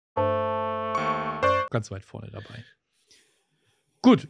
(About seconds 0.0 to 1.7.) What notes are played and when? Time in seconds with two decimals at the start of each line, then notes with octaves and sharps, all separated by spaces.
0.17 G2 A3 C5 A5
0.95 D#2 C#6
1.43 F#2 C5 D5 C#6 F#6